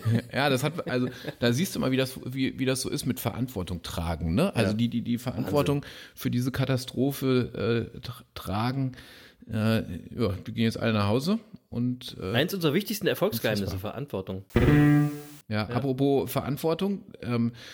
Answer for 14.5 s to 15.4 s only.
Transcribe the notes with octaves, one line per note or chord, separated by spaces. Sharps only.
A#2
B2
D3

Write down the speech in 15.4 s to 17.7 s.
Ja, apropos Verantwortung, ähm,